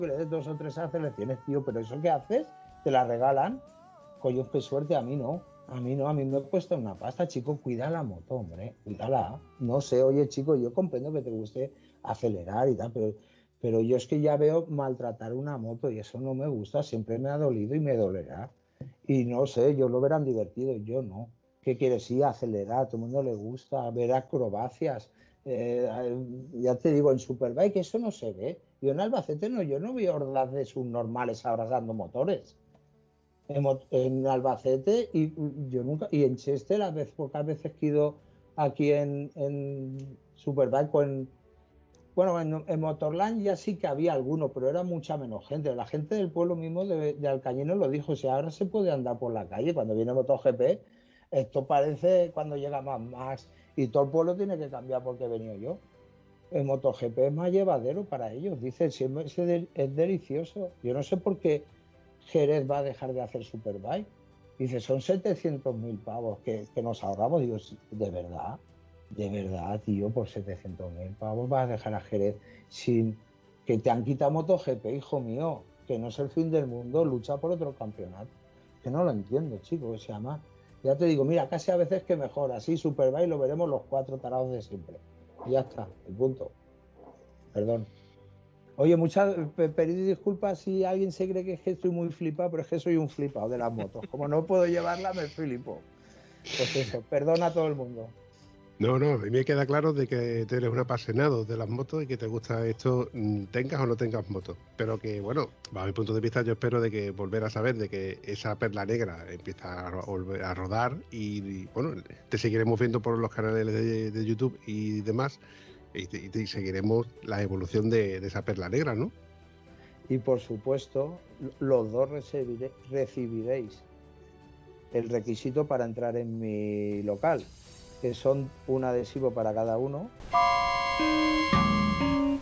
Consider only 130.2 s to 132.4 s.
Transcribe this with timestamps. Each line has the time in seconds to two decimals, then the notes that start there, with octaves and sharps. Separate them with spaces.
130.33 C#5 F5 B5 C6 D6
131.00 D#4 D5
131.53 A#1 D#2 F#3 G#3 D6
132.00 C#4 D5 A#5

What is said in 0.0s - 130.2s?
que le des dos o tres aceleraciones, tío, pero ¿eso qué haces? ¿Te la regalan? Coño, qué suerte, a mí no. A mí no, a mí me cuesta una pasta, chico. Cuida la moto, hombre, cuídala. No sé, oye, chico, yo comprendo que te guste acelerar y tal, pero, pero yo es que ya veo maltratar una moto y eso no me gusta. Siempre me ha dolido y me dolerá. Y no sé, yo lo verán divertido, yo no. ¿Qué quieres? Sí, acelerar, a todo el mundo le gusta, ver acrobacias. Eh, ya te digo, en Superbike eso no se ve. Yo en Albacete no, yo no veo hordas de subnormales abrazando motores. En, Albacete y yo nunca, y en Chester, a veces, pocas veces he ido aquí en, en Superbike o en, bueno, en, Motorland ya sí que había alguno, pero era mucha menos gente. La gente del pueblo mismo de, de Alcañeno lo dijo, si ahora se puede andar por la calle, cuando viene MotoGP, esto parece cuando llega más y todo el pueblo tiene que cambiar porque he venido yo. El MotoGP es más llevadero para ellos, dicen, si es, es- es delicioso. Yo no sé por qué Jerez va a dejar de hacer Superbike. Dice, son 700.000 pavos que, que nos ahorramos. Digo, "Sí, de verdad, de verdad, tío, por 700.000 pavos vas a dejar a Jerez sin que te han quitado MotoGP, hijo mío, que no es el fin del mundo, lucha por otro campeonato. Que no lo entiendo, chico, se llama. Ya te digo, mira, casi a veces que mejor, así Superbike lo veremos los cuatro tarados de siempre. Y ya está, el punto. Perdón. Oye, muchas pe- pedid disculpas si alguien se cree que es que estoy muy flipado, pero es que soy un flipado de las motos. Como no puedo llevarla, me flipo. Pues eso, perdona a todo el mundo. No, no, a mí me queda claro de que eres un apasionado de las motos y que te gusta esto, mm, tengas o no tengas moto. Pero que, bueno, bajo mi punto de vista, yo espero de que volver a saber de que esa perla negra empieza a, volver a rodar y, bueno, te seguiremos viendo por los canales de YouTube y demás y, seguiremos la evolución de, esa perla negra, ¿no? Y por supuesto, los dos recibiréis el requisito para entrar en mi local, que son un adhesivo para cada uno,